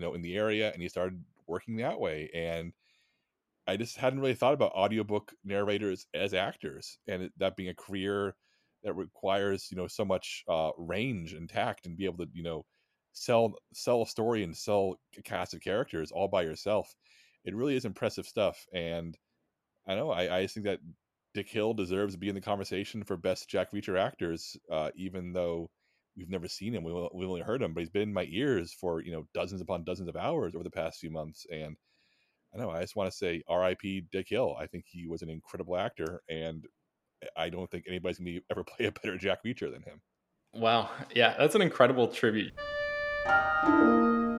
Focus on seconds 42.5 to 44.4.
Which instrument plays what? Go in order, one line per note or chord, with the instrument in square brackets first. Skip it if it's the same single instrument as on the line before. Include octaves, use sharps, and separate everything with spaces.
[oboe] D5
[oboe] D#5 [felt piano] G5 F6
[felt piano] D4 E4
A#3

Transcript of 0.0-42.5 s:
know, in the area, and he started working that way. And I just hadn't really thought about audiobook narrators as actors, and it, that being a career that requires, you know, so much uh, range and tact, and be able to, you know, sell sell a story and sell a cast of characters all by yourself. It really is impressive stuff, and I know I, I think that Dick Hill deserves to be in the conversation for best Jack Reacher actors, uh, even though we've never seen him. We, we've only heard him, but he's been in my ears for you know dozens upon dozens of hours over the past few months. And I know I just want to say R.I.P. Dick Hill. I think he was an incredible actor, and I don't think anybody's gonna be, ever play a better Jack Reacher than him. Wow. Yeah, that's an incredible tribute,